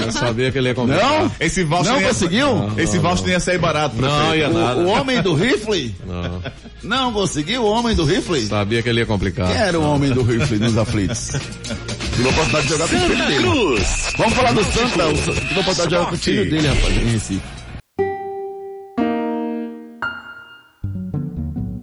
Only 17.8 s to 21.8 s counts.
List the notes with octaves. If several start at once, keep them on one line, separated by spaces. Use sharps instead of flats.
G4
A#3 D#4
F6
G2
F#3
D3 F3 A#3 B3
D#2 A#3
B1 A2 F#3 B3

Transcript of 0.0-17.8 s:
eu sabia que ele ia complicar. Não? Esse voucher não conseguiu? Não, Esse voucher não ia sair barato. Não, ia nada. O, o homem do rifle? Não. Não conseguiu o homem do rifle? Sabia que ele ia complicar. Quem era o homem do rifle nos aflitos? Tive a oportunidade de jogar com o filho dele. Cruz. Vamos falar do Santa. Tive a oportunidade de jogar com o filho dele, rapaz, em Recife.